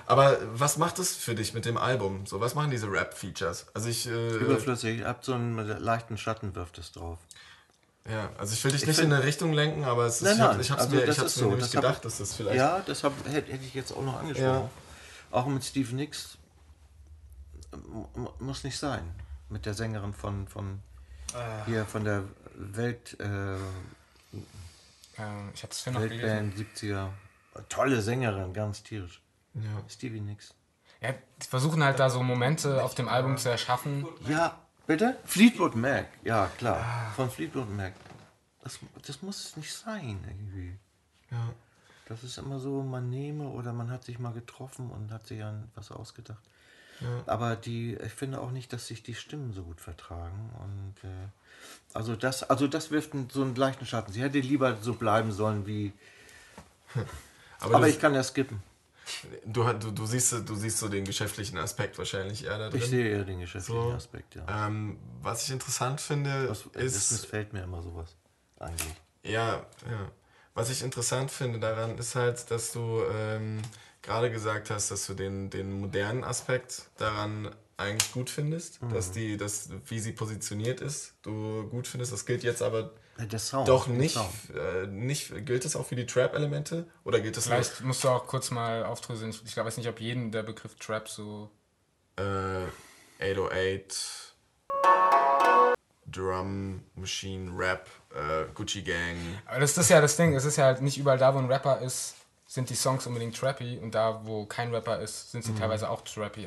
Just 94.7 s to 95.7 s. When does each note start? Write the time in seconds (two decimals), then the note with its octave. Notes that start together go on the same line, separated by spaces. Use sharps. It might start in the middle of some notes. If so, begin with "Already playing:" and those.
Already playing: C#5
94.84 F#3 A3
95.12 C#3
95.40 F#3 B3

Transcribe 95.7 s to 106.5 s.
Drum, Machine, Rap, äh, Gucci Gang? Aber das ist ja das Ding. Es ist ja halt nicht überall da, wo ein Rapper ist, sind die Songs unbedingt trappy. Und da, wo kein Rapper ist, sind sie teilweise auch trappy.